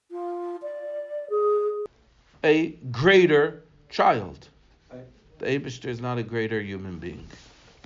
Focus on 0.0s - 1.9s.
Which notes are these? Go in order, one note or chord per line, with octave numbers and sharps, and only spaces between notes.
F4
D5
G#4